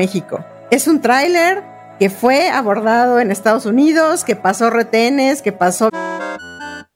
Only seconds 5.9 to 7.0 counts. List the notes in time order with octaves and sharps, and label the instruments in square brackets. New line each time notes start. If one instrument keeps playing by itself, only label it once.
[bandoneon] F#3 E4
G3 D#4 C5 C#5 F5
F2 F#6
F2 D4 A5 F#6 G6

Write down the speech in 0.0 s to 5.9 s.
México. Es un tráiler que fue abordado en Estados Unidos, que pasó retenes, que pasó